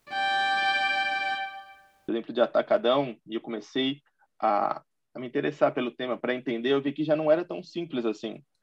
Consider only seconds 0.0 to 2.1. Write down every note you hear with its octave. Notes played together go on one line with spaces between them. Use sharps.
D5 G5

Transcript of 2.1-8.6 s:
exemplo, de atacadão, e eu comecei a, a me interessar pelo tema para entender, eu vi que já não era tão simples assim.